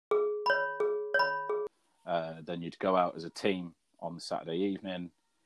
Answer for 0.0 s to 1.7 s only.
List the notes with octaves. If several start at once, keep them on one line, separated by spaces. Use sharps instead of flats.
G#4
C#5 B5
G#4
C#5 B5
G#4